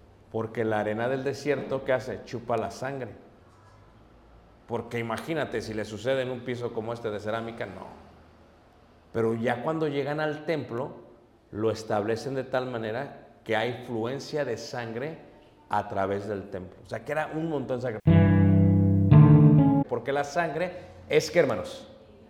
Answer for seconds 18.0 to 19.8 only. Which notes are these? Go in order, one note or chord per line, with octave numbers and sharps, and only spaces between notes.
G2 E3
D3 D#3 A3
C#4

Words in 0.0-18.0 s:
porque la arena del desierto, ¿qué hace? Chupa la sangre. Porque imagínate si le sucede en un piso como este de cerámica, no. Pero ya cuando llegan al templo, lo establecen de tal manera que hay fluencia de sangre a través del templo. O sea, que era un montón de sangre.